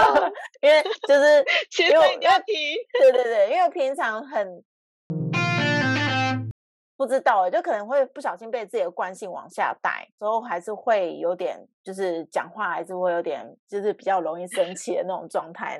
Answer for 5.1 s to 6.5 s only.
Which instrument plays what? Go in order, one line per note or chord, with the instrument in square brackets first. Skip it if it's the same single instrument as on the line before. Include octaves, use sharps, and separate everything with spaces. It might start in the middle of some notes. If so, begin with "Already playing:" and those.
Already playing: [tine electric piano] D#3 F3
C3
[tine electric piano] A#2 [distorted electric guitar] F4
[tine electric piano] A#2 [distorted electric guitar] D4
[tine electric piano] A2 [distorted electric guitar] C4
[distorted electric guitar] D4
C4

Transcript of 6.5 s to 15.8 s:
不知道，就可能会不小心被自己的惯性往下带，之后还是会有点，就是讲话还是会有点，就是比较容易生气的那种状态。